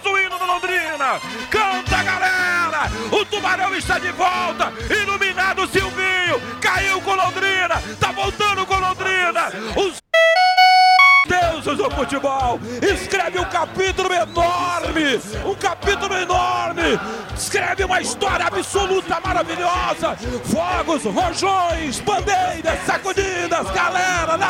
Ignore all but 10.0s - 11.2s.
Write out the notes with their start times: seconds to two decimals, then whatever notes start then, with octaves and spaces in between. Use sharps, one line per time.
10.14 E5
10.36 F#5
10.57 F#5
10.99 C#6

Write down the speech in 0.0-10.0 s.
o hino do Londrina, canta galera, o Tubarão está de volta, iluminado Silvinho, caiu com Londrina, tá voltando os